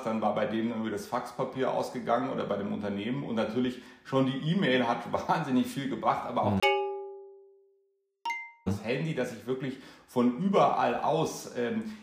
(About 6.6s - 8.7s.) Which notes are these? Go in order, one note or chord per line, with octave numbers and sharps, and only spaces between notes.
G4 C#5 G#5 C#7 F#7
A#5 C7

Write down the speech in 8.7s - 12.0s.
das Handy, dass ich wirklich von überall aus ähm,